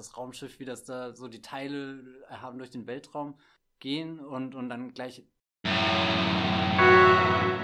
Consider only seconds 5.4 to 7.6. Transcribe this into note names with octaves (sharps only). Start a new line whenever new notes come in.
F#2 A2
F#4 B4 C#5 E5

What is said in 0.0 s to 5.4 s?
das Raumschiff, wie das da so die Teile haben durch den Weltraum gehen und, und dann gleich,